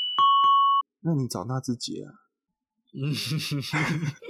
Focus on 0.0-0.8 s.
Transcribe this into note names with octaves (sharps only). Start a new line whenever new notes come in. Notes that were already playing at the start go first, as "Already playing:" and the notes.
Already playing: F#7
C#6
C#6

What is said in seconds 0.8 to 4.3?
那你找纳智捷啊？嗯，